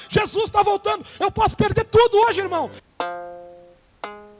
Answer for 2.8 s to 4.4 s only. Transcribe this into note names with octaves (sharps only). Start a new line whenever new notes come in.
F3
G#3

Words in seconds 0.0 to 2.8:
Jesus está voltando. Eu posso perder tudo hoje, irmão.